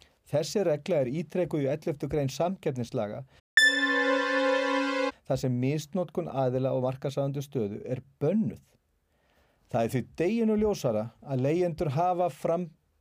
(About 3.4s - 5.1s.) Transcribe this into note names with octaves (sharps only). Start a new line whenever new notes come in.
C#4 B4 C5 A6